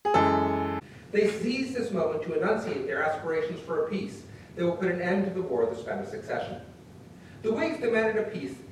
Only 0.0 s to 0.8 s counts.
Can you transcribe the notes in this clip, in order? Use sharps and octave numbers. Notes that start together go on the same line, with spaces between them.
G#4
F#2 E3 G#3 A4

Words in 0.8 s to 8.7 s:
They seized this moment to enunciate their aspirations for a peace that would put an end to the War of the Spanish Succession. The Whigs demanded a peace